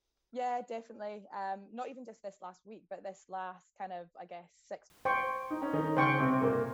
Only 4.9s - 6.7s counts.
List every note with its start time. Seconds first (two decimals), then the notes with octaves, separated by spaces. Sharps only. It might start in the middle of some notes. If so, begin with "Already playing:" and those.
5.05 C5 G5 C#6
5.50 D#4
5.62 C#4
5.73 D#3 D#4
5.96 C#3 C#4 C5 G5 C#6
6.19 C3 C4
6.42 A#2 A#3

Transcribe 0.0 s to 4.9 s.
Yeah, definitely. Um, not even just this last week, but this last kind of I guess six